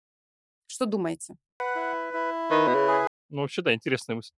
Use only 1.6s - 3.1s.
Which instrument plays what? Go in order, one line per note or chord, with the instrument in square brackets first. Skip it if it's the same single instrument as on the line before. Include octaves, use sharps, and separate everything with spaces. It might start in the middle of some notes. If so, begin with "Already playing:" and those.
Already playing: [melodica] B4 F#5
E4
E4
[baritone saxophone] D#3 [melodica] B4
[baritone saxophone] B2
C#3
[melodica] G#4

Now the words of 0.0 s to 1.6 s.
Что думаете?